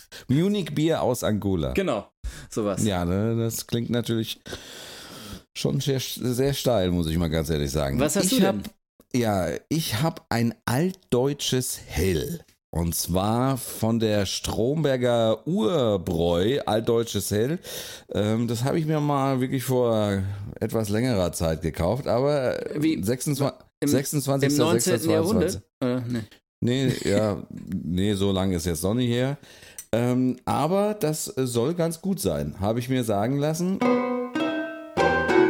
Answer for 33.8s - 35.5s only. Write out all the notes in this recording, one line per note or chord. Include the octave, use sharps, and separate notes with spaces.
B3 C5
D#4 E5
E2 G4 A#4 C5 C6
C2 A3 E4 F#4 F#5